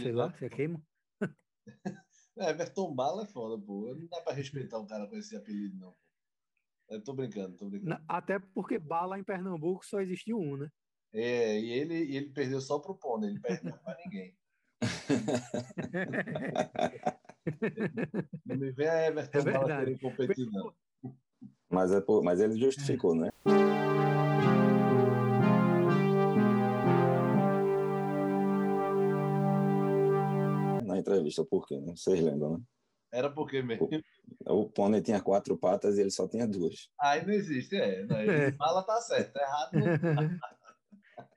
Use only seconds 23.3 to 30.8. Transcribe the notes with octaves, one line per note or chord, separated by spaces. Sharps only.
D3 G#3 G4
D3 G#3
G#4
C3 F3 G#3 G4
B2 G#3
C3 F3 G#3 F4
D3 G3 G4
B2 G#3
C3 F3 G#3 G4
D3 G3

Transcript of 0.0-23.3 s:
Eu sei lá, você é queima? é, Everton Bala é foda, pô. Não dá pra respeitar um cara com esse apelido, não. Eu tô brincando, tô brincando. Até porque bala em Pernambuco só existiu um, né? É, e ele, ele perdeu só pro Pônei, ele perdeu pra ninguém. Não me vê a Everton é verdade. competir, não. Mas, é por, mas ele justificou, né?